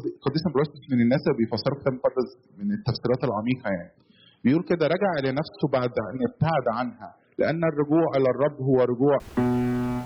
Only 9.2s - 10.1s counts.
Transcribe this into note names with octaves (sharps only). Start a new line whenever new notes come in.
B2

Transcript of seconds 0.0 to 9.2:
القديس أمبروسيوس من الناس اللي بيفسروا كتاب مقدس من التفسيرات العميقة يعني. بيقول كده رجع إلى نفسه بعد أن ابتعد عنها لأن الرجوع إلى الرب هو رجوع